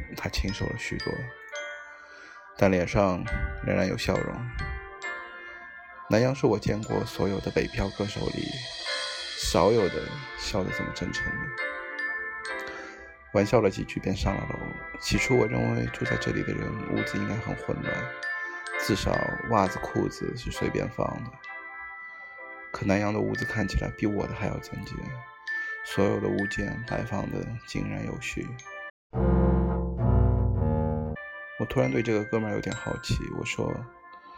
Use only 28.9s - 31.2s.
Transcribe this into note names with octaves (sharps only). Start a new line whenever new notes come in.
C2 F3
B1 G2
D#2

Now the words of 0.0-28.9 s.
他清瘦了许多，但脸上仍然有笑容。南阳是我见过所有的北漂歌手里。少有的笑得这么真诚的，玩笑了几句便上了楼。起初我认为住在这里的人屋子应该很混乱，至少袜子裤子是随便放的。可南阳的屋子看起来比我的还要整洁，所有的物件摆放的井然有序。